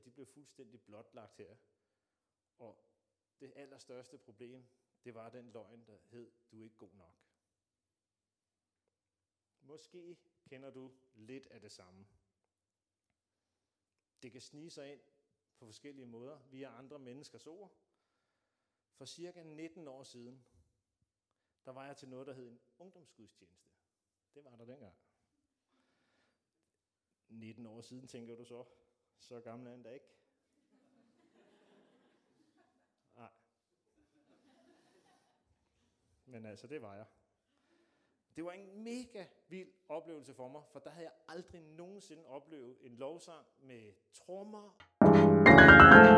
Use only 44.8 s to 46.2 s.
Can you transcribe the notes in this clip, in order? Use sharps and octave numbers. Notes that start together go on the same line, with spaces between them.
G2 E3 G#3
D2 C#3 E3 A#6 C7
F#6 G#6
F6 G6
E6 F#6
G#2 F3 A3 F6 G6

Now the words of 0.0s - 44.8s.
de blev fuldstændig blotlagt her. Og det allerstørste problem, det var den løgn, der hed, du er ikke god nok. Måske kender du lidt af det samme. Det kan snige sig ind på forskellige måder via andre menneskers ord. For cirka 19 år siden, der var jeg til noget, der hed en ungdomsgudstjeneste. Det var der dengang. 19 år siden, tænker du så. Så gammel er han da ikke. Nej. Men altså, det var jeg. Det var en mega vild oplevelse for mig, for der havde jeg aldrig nogensinde oplevet en lovsang med trommer